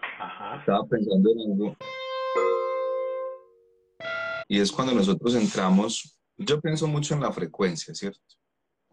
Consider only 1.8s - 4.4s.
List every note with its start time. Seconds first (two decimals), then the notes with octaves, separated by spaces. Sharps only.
1.81 C5
2.35 F#4 A#4 D#6
4.01 E5 F5